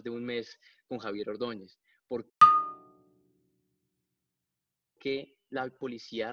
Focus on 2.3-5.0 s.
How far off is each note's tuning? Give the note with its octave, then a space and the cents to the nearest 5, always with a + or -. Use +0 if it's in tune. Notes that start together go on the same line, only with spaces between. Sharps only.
D#6 -25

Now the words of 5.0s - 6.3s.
qué la policía